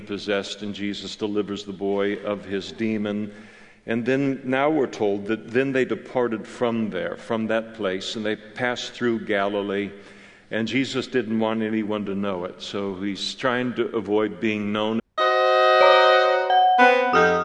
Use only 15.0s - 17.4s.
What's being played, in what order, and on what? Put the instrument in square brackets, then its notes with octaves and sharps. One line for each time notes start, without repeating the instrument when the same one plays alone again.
[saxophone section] F#4 C5 D#5
[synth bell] C#5 A#5
F#5
[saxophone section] B3 C4
[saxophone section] F2 D#4 G4 [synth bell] D#6 F6 G6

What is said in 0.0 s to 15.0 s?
possessed, and Jesus delivers the boy of his demon and then now we're told that then they departed from there, from that place, and they passed through Galilee. And Jesus didn't want anyone to know it, so he's trying to avoid being known